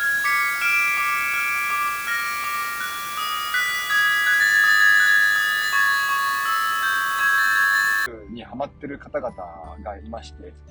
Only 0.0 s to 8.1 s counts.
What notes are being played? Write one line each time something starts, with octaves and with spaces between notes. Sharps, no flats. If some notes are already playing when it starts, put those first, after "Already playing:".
Already playing: F6 G#6
D6 B6 C#7
F6 D7 E7
D6
F6
D6
F6 A#6
D6
F#6
D#6
F#6 B6
D#6 G#6
F#6 G#6
A6
G#6
D#6 A6
G#6
A6
F#6
G#6
D#6
A6
C#6 G#6
C#6
E6
G6
C#6 G#6
A6
C#6 G#6
A6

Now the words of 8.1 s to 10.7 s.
ルにハマってる方々がいまして、